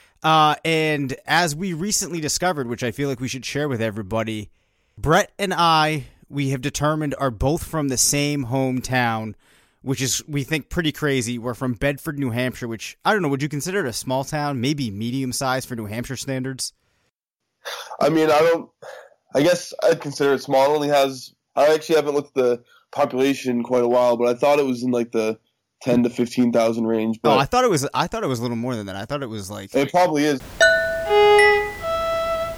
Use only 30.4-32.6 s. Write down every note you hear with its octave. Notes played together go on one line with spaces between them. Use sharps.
E5 F#6
G#4
B6
E5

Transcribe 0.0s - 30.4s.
Uh, and as we recently discovered, which I feel like we should share with everybody, Brett and I we have determined are both from the same hometown, which is we think pretty crazy. We're from Bedford, New Hampshire, which I don't know. Would you consider it a small town? Maybe medium size for New Hampshire standards. I mean, I don't. I guess I'd consider it small. It only has. I actually haven't looked at the population in quite a while, but I thought it was in like the ten to fifteen thousand range. But oh, I thought it was. I thought it was a little more than that. I thought it was like. It probably is.